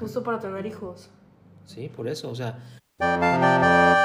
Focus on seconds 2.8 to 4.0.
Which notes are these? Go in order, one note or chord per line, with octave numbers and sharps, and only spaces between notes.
F2 D5 G5
F5 A5
C3 F3
D5 G5
F2 D5 G5